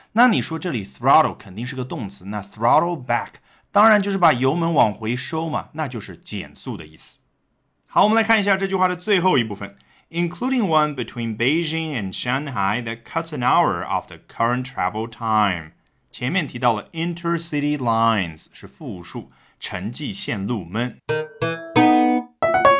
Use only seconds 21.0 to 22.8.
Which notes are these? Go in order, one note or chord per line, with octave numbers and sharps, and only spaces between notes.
D#3
E3
B3 D#4
E5
F#5
C#5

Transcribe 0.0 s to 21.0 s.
那你说这里 throttle 肯定是个动词，那 throttle back。当然就是把油门往回收嘛，那就是减速的意思。好，我们来看一下这句话的最后一部分，including one between Beijing and Shanghai that cuts an hour of the current travel time。前面提到了 intercity lines 是复数，城际线路们。